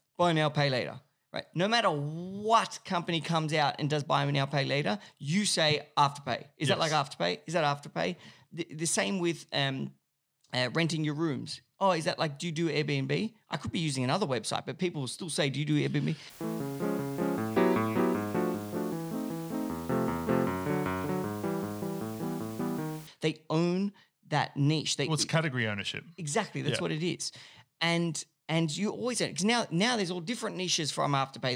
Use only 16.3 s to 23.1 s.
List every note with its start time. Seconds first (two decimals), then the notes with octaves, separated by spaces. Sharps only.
16.41 E3 A3
16.60 C#3
16.80 F3 G#3 C#4
16.99 C#3
17.18 F3 G#3 C#4
17.38 A2
17.56 F#3 B3 E4 G4
17.76 A2
17.95 F#3 B3 E4 G4
18.15 G#2
18.34 F3 A3 D4 F#4
18.54 G#2
18.73 F3 A3 D4 F#4
18.92 E3
19.11 A3 C4 D#4
19.30 E3
19.50 A3 C4 D#4
19.69 E2
19.89 C3 F3 A3
20.08 E2
20.27 C3 F3 A3
20.47 F#2
20.66 D3 F#3
20.86 F#2
21.04 D3
21.09 F#3
21.24 G#2
21.43 E3 G3
21.63 G#2
21.82 E3 G3
22.01 A2
22.20 E3 G3 B3
22.40 A2
22.59 E3 G3 B3
22.78 D#3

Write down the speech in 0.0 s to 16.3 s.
Buy now, pay later, right? No matter what company comes out and does buy and now, pay later, you say Afterpay. Is that Yes. like Afterpay? Is that Afterpay? The, the same with um, uh, renting your rooms. Oh, is that like, do you do Airbnb? I could be using another website, but people will still say, do you do Airbnb?